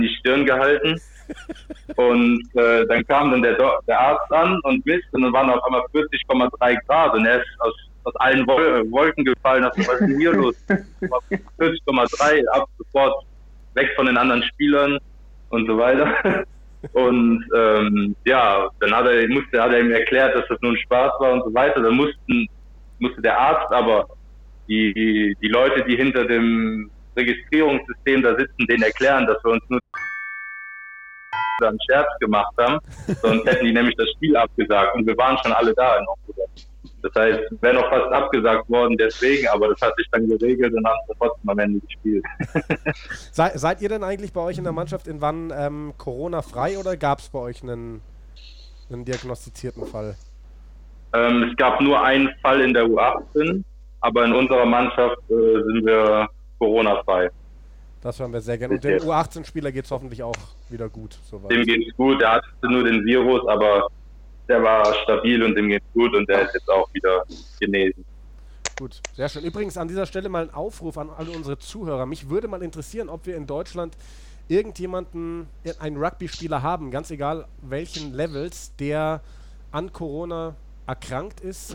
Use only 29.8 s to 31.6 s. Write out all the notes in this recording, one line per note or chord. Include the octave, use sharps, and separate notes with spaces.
D6 G6 A6 C#7
A5 B5 F6 G6 B6 G7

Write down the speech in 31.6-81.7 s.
da einen Scherz gemacht haben. Sonst hätten die nämlich das Spiel abgesagt und wir waren schon alle da in Oktober. Das heißt, wäre noch fast abgesagt worden deswegen, aber das hat sich dann geregelt und haben wir trotzdem am Ende gespielt. Sei, seid ihr denn eigentlich bei euch in der Mannschaft in Wann ähm, Corona-frei oder gab es bei euch einen, einen diagnostizierten Fall? Ähm, es gab nur einen Fall in der U18, aber in unserer Mannschaft äh, sind wir Corona-frei. Das hören wir sehr gerne. Und dem U18-Spieler geht es hoffentlich auch wieder gut. Soweit. Dem geht's gut, der hatte nur den Virus, aber der war stabil und dem geht's gut und der ist jetzt auch wieder genesen. Gut, sehr schön. Übrigens an dieser Stelle mal ein Aufruf an alle unsere Zuhörer. Mich würde mal interessieren, ob wir in Deutschland irgendjemanden, einen Rugby-Spieler haben, ganz egal welchen Levels, der an Corona erkrankt ist.